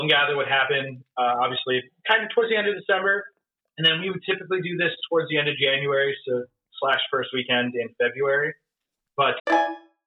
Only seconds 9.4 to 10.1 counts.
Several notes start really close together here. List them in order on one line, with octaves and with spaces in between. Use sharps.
D5 E4 G#5